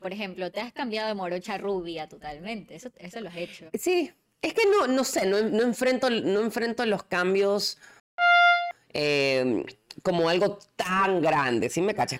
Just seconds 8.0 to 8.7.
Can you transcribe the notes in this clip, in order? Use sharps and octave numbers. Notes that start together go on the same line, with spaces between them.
F5